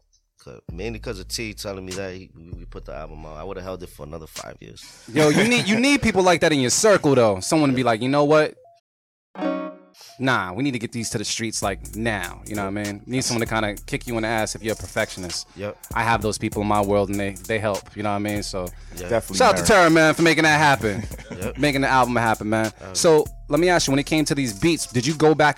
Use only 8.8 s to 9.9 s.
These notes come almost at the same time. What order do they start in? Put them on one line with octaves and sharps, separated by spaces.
G3 F#3 D#4 C#4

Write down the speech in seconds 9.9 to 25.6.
Nah, we need to get these to the streets like now. You know what I mean? Need someone to kind of kick you in the ass if you're a perfectionist. Yep. I have those people in my world and they they help. You know what I mean? So Definitely. shout out to Mary. Tara man for making that happen, Yep. making the album happen, man. So let me ask you, when it came to these beats, did you go back